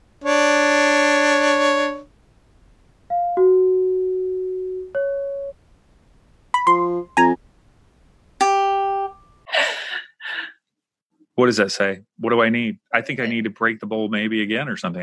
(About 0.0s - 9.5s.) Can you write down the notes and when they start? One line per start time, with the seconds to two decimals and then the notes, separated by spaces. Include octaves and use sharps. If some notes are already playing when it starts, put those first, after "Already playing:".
0.24 D4 C#5
3.10 F5
3.37 F#4
4.95 C#5
6.54 B5
6.67 F3 C6
7.17 F2 G#5 A#5
8.41 G4